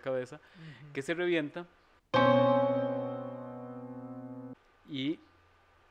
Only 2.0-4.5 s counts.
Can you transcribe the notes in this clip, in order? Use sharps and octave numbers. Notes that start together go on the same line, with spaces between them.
B2 C4 C#4 C5